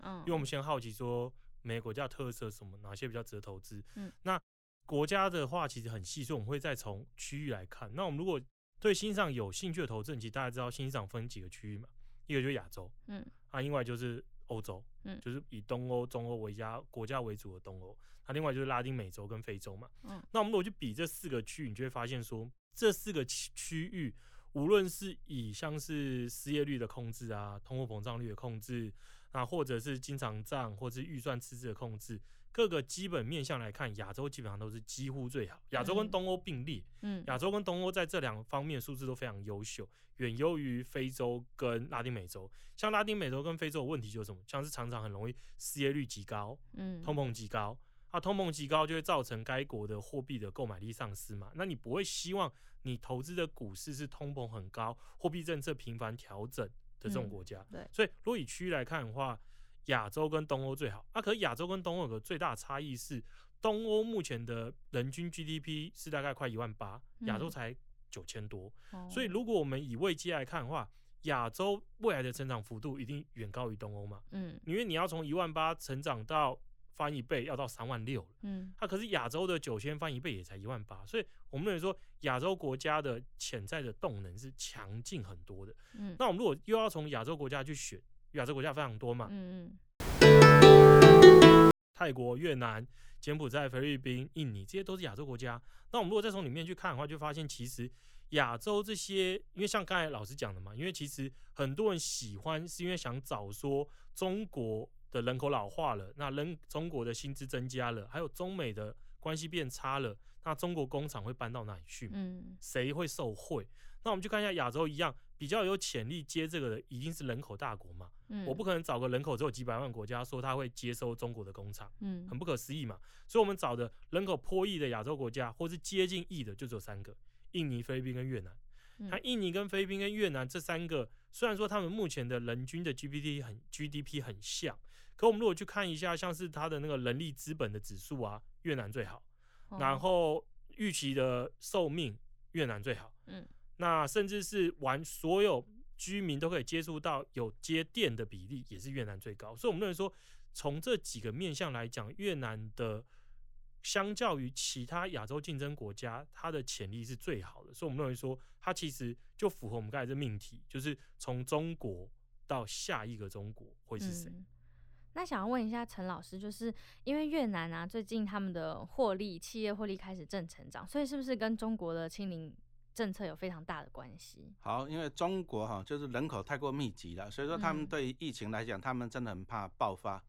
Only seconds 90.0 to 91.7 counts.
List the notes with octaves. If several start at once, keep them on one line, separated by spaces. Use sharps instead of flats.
D3 A3 B4
A4
D3 A3 G4
E3 A3 G4
F#4
E3 A3 E4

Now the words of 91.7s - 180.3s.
泰国、越南、柬埔寨、菲律宾、印尼这些都是亚洲国家，那我们如果再从里面去看的话，就发现其实亚洲这些，因为像刚才老师讲的嘛，因为其实很多人喜欢是因为想找说中国。的人口老化了，那人中国的薪资增加了，还有中美的关系变差了，那中国工厂会搬到哪里去？嗯，谁会受惠？那我们去看一下亚洲一样比较有潜力接这个的，一定是人口大国嘛。嗯，我不可能找个人口只有几百万国家说他会接收中国的工厂，嗯，很不可思议嘛。所以我们找的人口破亿的亚洲国家，或是接近亿的，就只有三个：印尼、菲律宾跟越南。那印尼跟菲律宾跟越南这三个，虽然说他们目前的人均的 GPT 很 GDP 很像，可我们如果去看一下，像是它的那个人力资本的指数啊，越南最好，然后预期的寿命越南最好，嗯，那甚至是玩所有居民都可以接触到有接电的比例也是越南最高，所以我们认为说，从这几个面向来讲，越南的。相较于其他亚洲竞争国家，它的潜力是最好的，所以我们认为说，它其实就符合我们刚才这命题，就是从中国到下一个中国会是谁？那想要问一下陈老师，就是因为越南啊，最近他们的获利企业获利开始正成长，所以是不是跟中国的清零？政策有非常大的关系。好，因为中国哈就是人口太过密集了，所以说他们对于疫情来讲，他们真的很怕爆发。